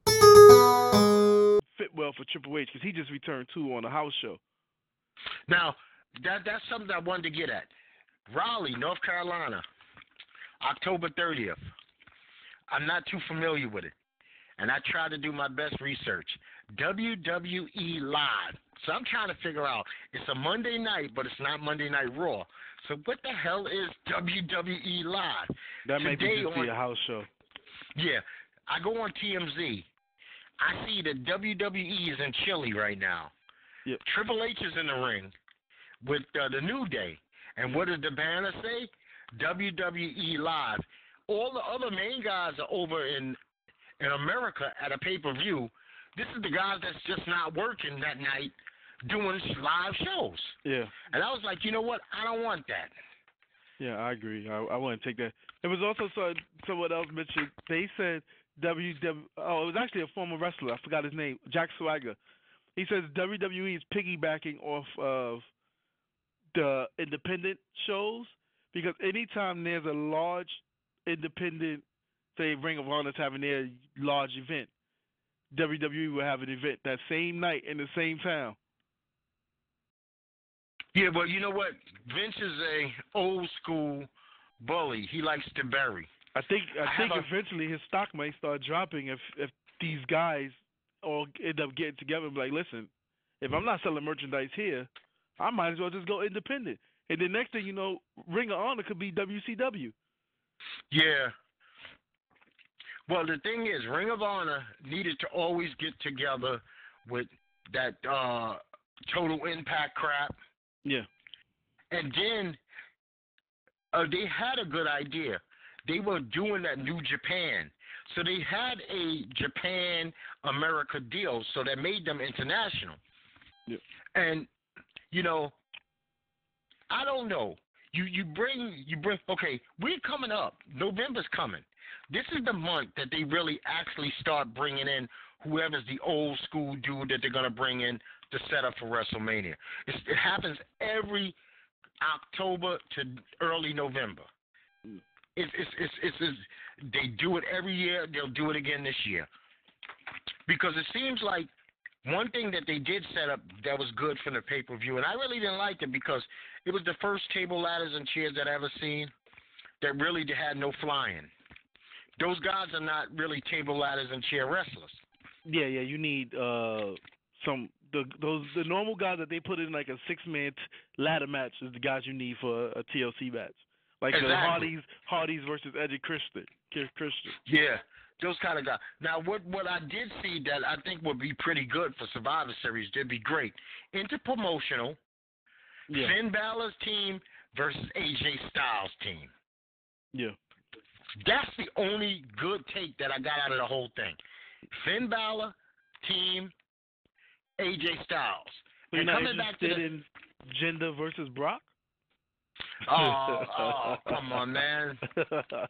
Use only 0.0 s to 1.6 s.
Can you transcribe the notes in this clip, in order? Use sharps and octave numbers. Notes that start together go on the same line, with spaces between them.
A4
G#4
G#4
B3
G#3